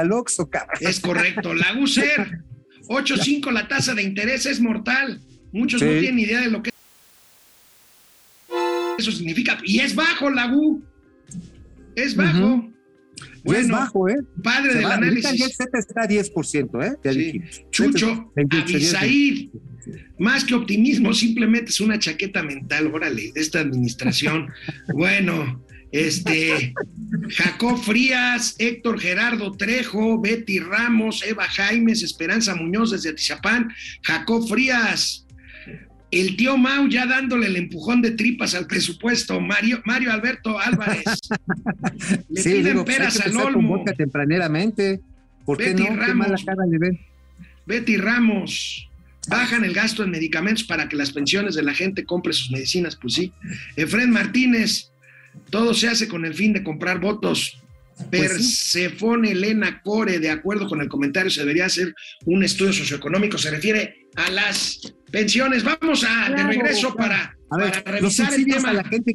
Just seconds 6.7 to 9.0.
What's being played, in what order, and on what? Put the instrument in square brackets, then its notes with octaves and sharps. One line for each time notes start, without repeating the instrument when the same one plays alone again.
[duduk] F4 [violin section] B4 A5 E6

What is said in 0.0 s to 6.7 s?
al Oxxo, cabrón. Es correcto. La UCER, 8.5 la tasa de interés es mortal. Muchos no tienen idea de lo que